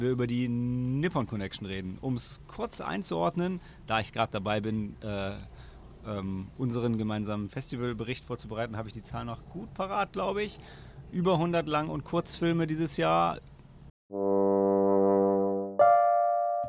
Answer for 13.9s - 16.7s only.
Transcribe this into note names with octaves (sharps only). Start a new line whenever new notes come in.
G2
D5 F5